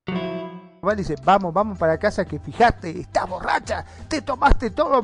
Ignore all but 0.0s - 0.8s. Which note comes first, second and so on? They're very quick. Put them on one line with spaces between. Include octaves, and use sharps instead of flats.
F#3 F3 E4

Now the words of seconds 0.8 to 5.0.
va le dice, vamos, vamos para casa que fijaste, estás borracha, te tomaste todo,